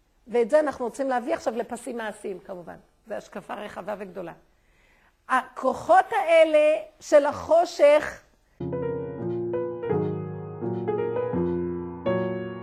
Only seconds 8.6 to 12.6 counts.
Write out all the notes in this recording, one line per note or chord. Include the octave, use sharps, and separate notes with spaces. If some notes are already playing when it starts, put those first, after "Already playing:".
Already playing: F2 C#3 F3
B4
A#4
A#2 F3
B4
A#4
G#2 D#3 F#3 G#4
A#2 F#3
G#4
A#4
B4
F2 F3
A#2 F#3 C#5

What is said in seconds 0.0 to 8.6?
ואת זה אנחנו רוצים להביא עכשיו לפסים מעשיים כמובן. זו השקפה רחבה וגדולה. הכוחות האלה של החושך,